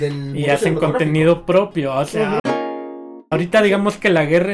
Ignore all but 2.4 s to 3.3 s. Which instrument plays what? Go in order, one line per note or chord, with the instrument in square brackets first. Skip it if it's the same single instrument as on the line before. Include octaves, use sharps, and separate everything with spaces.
[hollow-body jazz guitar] A#3 C#4 D#4 F4 G#4 A#4